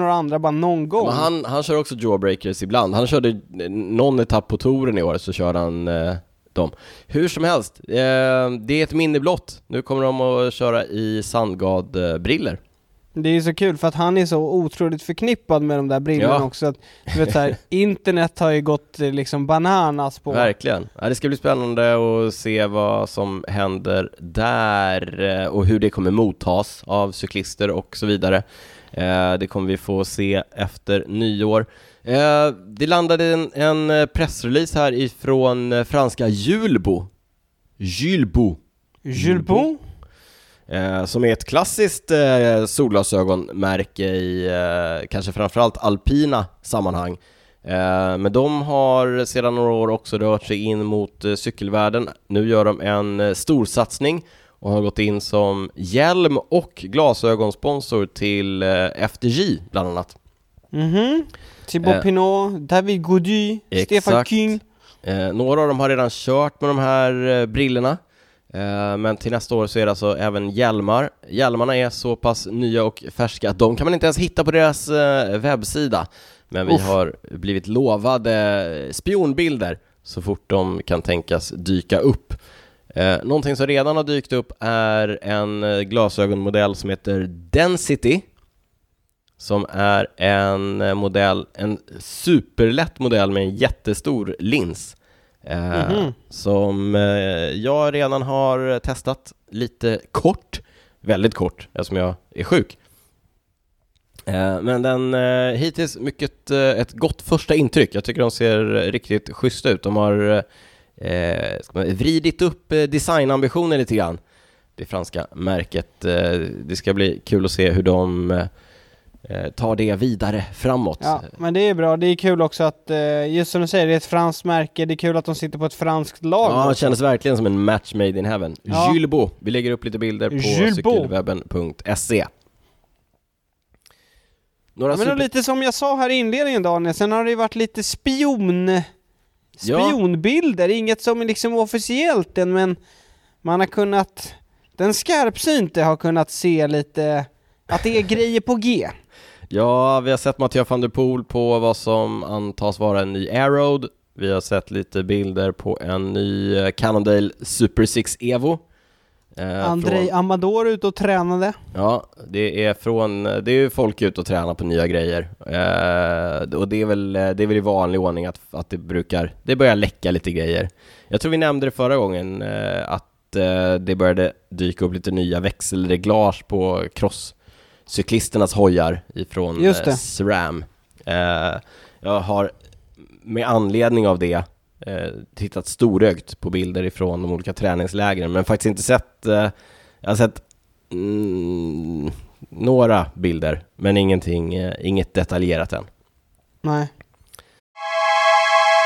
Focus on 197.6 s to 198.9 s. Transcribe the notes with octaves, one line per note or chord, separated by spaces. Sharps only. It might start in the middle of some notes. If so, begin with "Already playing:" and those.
E5 G#5 C6 C#6